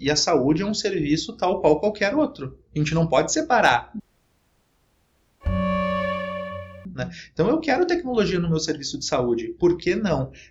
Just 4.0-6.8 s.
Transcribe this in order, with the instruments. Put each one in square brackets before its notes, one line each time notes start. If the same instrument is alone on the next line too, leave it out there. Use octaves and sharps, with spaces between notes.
[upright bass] F#2 [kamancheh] C#5 D5